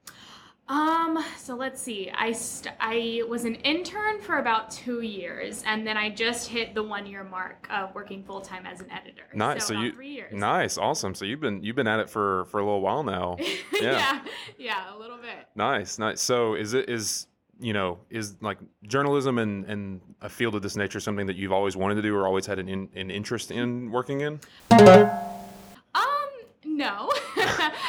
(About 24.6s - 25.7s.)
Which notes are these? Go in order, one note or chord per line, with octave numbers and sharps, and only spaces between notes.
A#3
G#3
F#3
G#3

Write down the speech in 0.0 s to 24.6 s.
Um, so let's see. I st- I was an intern for about two years, and then I just hit the one year mark of working full time as an editor. Nice. So, So, you three years. nice, awesome. So you've been you've been at it for for a little while now. Yeah. yeah, yeah, a little bit. Nice, nice. So is it is you know is like journalism and and a field of this nature something that you've always wanted to do or always had an in, an interest in working in?